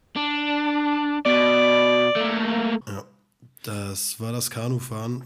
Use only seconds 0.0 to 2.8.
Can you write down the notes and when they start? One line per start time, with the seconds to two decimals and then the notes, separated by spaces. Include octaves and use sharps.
0.16 D4
1.26 B2 D5
2.16 A3 A#3